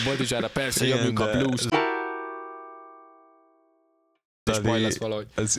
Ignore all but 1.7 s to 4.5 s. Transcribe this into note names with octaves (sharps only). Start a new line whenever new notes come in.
E4 F#4 G4 A#4 G5 A5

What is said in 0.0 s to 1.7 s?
boldizsára persze Igen, jobbunk a blues-t,